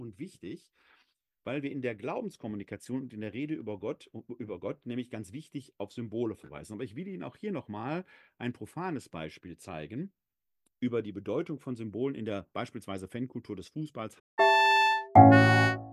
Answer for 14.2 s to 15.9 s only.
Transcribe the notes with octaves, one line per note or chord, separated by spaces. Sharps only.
G4 E5 A5
A1 C#4 F5 F#5 G#5
F#4